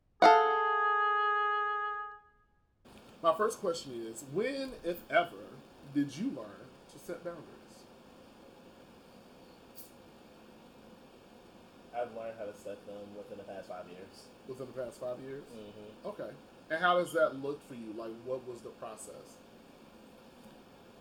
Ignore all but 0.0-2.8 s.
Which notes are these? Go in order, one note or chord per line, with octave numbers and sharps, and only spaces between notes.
G#4 A4 F5 F#5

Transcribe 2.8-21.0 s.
my first question is when, if ever, did you learn to set boundaries? I've learned how to set them within the past five years. Within the past five years? hmm Okay. And how does that look for you? Like, what was the process?